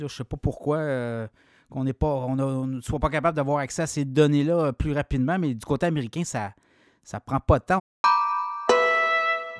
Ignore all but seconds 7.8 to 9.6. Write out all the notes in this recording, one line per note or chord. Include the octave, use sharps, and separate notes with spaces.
A#5 B5 D6 G6
B4 E5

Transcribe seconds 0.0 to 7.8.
Je ne sais pas pourquoi qu'on n'est pas, on ne soit pas capable d'avoir accès à ces données-là euh, plus rapidement, mais du côté américain, ça ne prend pas de temps.